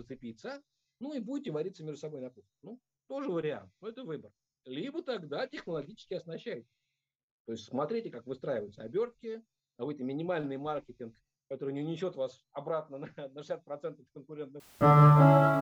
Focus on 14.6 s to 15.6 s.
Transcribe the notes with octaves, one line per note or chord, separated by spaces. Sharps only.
D3
C#4 E4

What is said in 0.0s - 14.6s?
зацепиться, ну и будете вариться между собой на кухне. Ну, тоже вариант, но это выбор. Либо тогда технологически оснащайте. То есть смотрите, как выстраиваются обертки, вы минимальный маркетинг, который не унесет вас обратно на, на 60% конкурентных